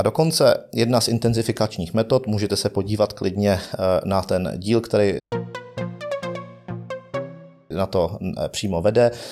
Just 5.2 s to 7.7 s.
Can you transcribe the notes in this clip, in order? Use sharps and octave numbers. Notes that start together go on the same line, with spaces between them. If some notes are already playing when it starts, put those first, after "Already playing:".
A#2 F3 A#4
B4
A#2 F3 C5
D5
C#5
A#2 F3 C5
C#5
A#2 F3
C5
C3 E3 C#5